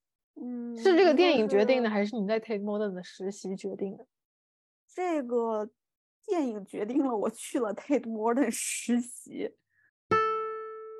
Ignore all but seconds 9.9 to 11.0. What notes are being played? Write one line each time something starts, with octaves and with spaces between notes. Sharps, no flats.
A4